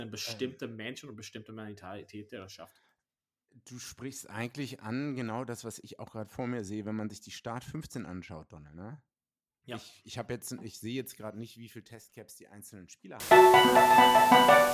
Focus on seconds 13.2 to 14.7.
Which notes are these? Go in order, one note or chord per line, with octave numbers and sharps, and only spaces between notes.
F#4 E5 A5
F#5 B5
B3
E5 A5
A5
B3 F#5 B5
E5 A5
B3 F#5 B5
D5 F#5